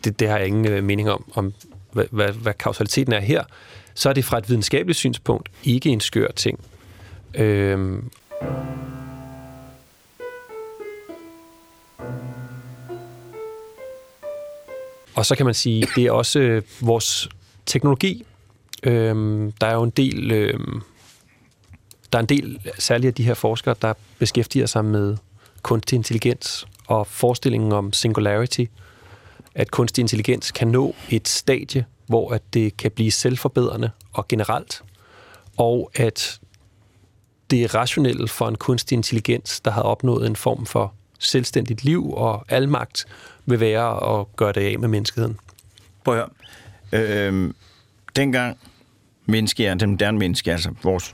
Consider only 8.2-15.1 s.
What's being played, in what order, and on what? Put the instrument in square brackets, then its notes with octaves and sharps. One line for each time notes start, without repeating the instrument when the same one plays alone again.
[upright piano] D5
D2 C3 E3 C5
B4
A4
G#4
E4
C2 B2
F4
A4
C5
D5
C5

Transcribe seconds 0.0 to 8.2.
det, det har jeg ingen øh, mening om, om hvad, hvad, hvad kausaliteten er her, så er det fra et videnskabeligt synspunkt ikke en skør ting. Øhm,